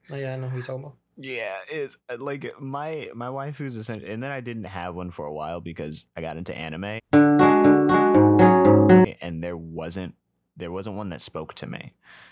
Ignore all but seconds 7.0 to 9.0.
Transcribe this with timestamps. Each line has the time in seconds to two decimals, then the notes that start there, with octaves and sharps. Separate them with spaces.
7.13 D3
7.39 G#3 D4 F#4
7.64 D3
7.89 G#3 D4 F#4
8.15 G#2
8.39 F#3 C#4 G#4
8.65 G#2
8.89 F#3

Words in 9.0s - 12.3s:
and there wasn't there wasn't one that spoke to me.